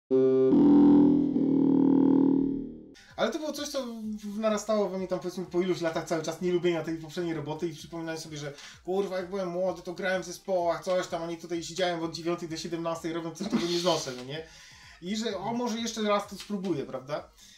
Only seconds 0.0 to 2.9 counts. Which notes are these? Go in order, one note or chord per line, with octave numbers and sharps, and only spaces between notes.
C3
E1
D#1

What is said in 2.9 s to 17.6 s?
Ale to było coś, co narastało we mnie tam powiedzmy po iluś latach cały czas nielubienia tej poprzedniej roboty i przypominałem sobie, że kurwa jak byłem młody to grałem w zespołach, coś tam, a nie tutaj siedziałem od 9 do 17 robiąc coś, czego nie znoszę, no nie? I że o może jeszcze raz to spróbuję, prawda?